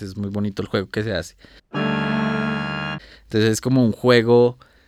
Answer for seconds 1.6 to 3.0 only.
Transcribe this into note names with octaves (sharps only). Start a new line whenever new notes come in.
D#2 D3 G3 A3 G#5 F6